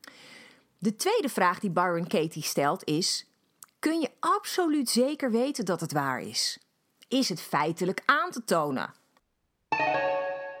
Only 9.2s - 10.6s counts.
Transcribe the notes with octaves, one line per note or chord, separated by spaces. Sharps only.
A5
D#5
F#5
C#5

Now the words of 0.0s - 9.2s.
De tweede vraag die Byron Katie stelt is: kun je absoluut zeker weten dat het waar is? Is het feitelijk aan te tonen?